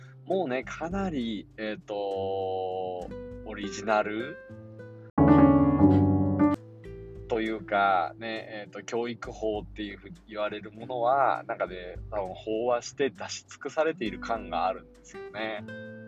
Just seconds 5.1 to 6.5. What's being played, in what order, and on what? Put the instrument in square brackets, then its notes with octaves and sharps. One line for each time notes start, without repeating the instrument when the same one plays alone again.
[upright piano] E2 D3 A3 C#4
D4
C#4
G1 G2 D3 F#3 C#4
D4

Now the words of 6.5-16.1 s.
というか、ね、えっ、ー、と、教育法っていうふうに言われるものは、なんかね、多分飽和して出し尽くされている感があるんですよね。